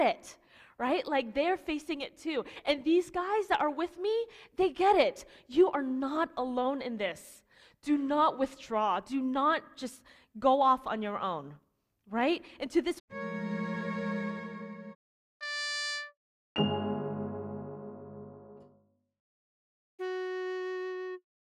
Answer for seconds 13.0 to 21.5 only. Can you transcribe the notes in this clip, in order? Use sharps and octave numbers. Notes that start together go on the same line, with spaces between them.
F3 G#3 A3 A#4 C#5
D5
G1 G#3 G#5 F7
F#4